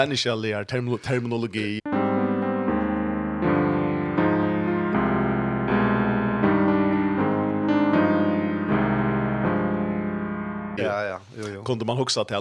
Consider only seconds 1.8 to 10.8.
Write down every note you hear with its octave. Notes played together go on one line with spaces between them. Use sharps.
D4
G#2 G3 C4
B3
C4
D#2 D#3 G#3
G2 D3 F3
G#2 F3 G#3 D#4
D#4
F4
C2 C3 F3 G#3
C2 B2 G#3
G2 D#3 G3 D#4
D4
D4
G#2 D#3 G#3 C4
D#4
D4
G2 F3 G#3 D#4
C2 C3 D#3 G#3
G2 F3 G#3